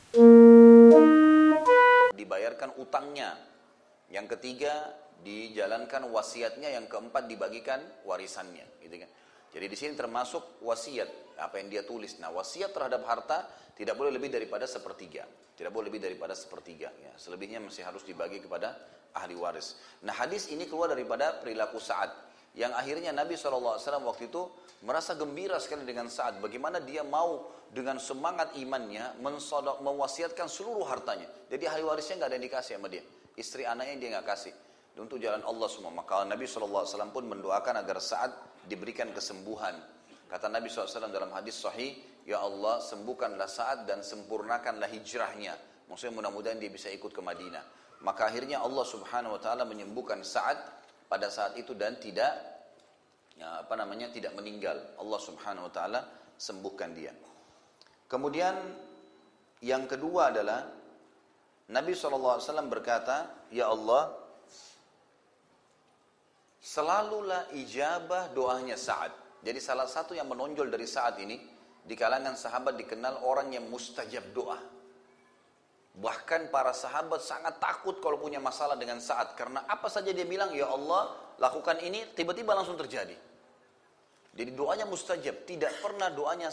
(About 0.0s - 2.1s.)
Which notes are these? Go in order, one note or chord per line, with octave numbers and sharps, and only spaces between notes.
A#3
D#4
B4